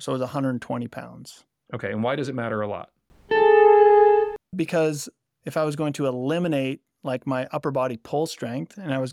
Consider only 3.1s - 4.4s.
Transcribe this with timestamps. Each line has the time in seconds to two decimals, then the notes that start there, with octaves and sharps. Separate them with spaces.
3.31 G#4 A4